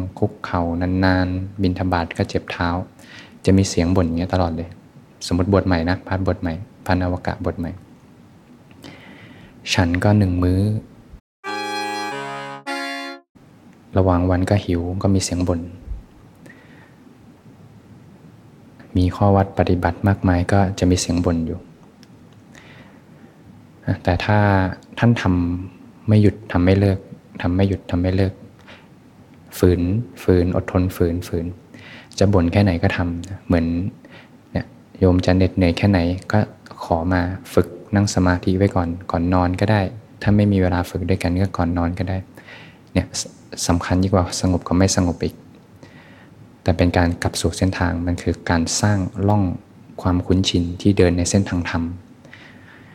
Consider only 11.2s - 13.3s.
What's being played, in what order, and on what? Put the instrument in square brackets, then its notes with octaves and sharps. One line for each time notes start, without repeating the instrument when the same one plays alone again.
[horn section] G#2 G4 G#5
C#3 G#3
C#4 F4 F5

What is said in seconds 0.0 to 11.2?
คุกเข่านานๆ บินธบาตก็เจ็บเท้าจะมีเสียงบ่นอย่างเงี้ยตลอดเลยสมมติบทใหม่นะพัดบทใหม่พันอวกาศบทใหม่ฉันก็หนึ่งมื้อ